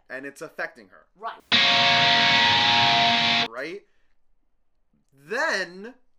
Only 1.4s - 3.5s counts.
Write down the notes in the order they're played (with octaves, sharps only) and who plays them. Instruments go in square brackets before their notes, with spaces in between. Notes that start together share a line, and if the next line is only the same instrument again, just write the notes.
[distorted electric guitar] A#3 C#4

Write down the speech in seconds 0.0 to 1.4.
and it's affecting her Right.